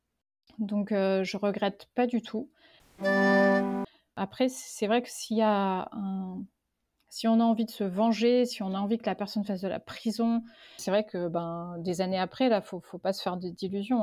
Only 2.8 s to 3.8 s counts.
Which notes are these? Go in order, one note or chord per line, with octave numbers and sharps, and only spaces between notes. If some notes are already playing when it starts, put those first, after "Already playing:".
G3 B3 D5